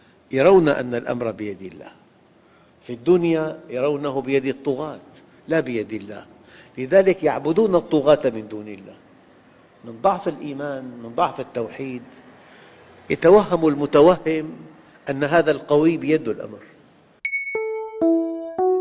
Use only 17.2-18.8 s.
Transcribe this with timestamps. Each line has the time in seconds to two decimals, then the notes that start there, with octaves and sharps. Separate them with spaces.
17.25 C#7
17.55 A4
18.02 E4
18.59 F#4